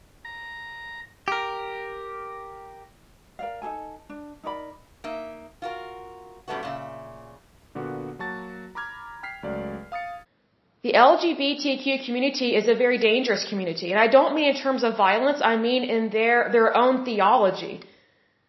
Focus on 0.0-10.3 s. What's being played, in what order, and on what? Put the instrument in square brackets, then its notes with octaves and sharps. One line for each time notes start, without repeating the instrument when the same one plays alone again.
[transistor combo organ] A#5
[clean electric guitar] G4 A#4
[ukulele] A#4 D5 F5
D#4 G#4 A4 G#5
D4
D#4 A#4 D5 B5
[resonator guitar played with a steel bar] A#3 D#4 E5
F4 F#4 A#4
F#2 A2 G3 A3 B3 F#4
A#2 C#3 E5
[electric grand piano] A#2 D3 A#3 B3 F#4
F#3 A#3 F#4 A5 A6
A#5 B5 D6 F6 G#6
G5 F6 B6 C7
C#2 F#3 A3 D5
F5 D#6 A6 C#7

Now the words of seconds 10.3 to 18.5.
The LGBTQ community is a very dangerous community. And I don't mean in terms of violence, I mean in their, their own theology.